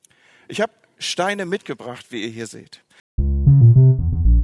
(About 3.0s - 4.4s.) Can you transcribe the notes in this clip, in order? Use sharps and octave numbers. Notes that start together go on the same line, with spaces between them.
C#2
C#3
A#2
C3
E2
E2
A#1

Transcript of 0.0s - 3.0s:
Ich habe Steine mitgebracht, wie ihr hier seht.